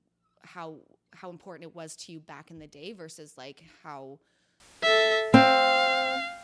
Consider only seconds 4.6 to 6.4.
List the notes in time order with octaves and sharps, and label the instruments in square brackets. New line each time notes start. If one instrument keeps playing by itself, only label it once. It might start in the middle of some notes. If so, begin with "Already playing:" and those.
[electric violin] A4 E5
[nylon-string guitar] C4 [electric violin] F5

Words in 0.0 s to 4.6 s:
how how important it was to you back in the day versus like how